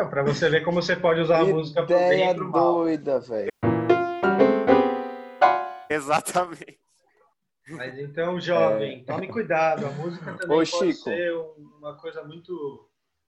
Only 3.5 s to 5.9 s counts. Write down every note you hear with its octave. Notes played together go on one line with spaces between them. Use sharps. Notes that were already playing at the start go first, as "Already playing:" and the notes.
A#2 E3
F4
G3 F#4 F6
G#3 A3 C4
B3 C4 G4 G#4 B4
D5 F5 F#5 G#5 B5 C6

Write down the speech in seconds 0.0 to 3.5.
Não, pra você ver como você pode usar a música pro bem e pro mal. doida, velho.